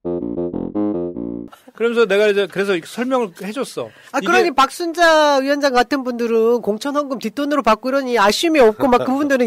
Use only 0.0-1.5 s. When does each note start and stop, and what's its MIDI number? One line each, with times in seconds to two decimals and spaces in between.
0.05 0.20 41
0.21 0.33 34
0.36 0.46 41
0.52 0.67 29
0.75 0.93 44
0.94 1.08 41
1.15 1.46 34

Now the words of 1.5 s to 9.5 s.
그러면서 내가 이제 그래서 설명을 해줬어. 아, 그러니 박순자 위원장 같은 분들은 공천 헌금 뒷돈으로 받고 이러니 아쉬움이 없고 막 그분들은